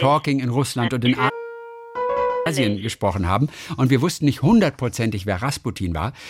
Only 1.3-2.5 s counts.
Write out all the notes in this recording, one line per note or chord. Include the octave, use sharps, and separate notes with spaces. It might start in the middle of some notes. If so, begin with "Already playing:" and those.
Already playing: A#4
B4
C#5
B4
B4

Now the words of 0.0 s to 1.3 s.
Talking in Russland und in Natürlich.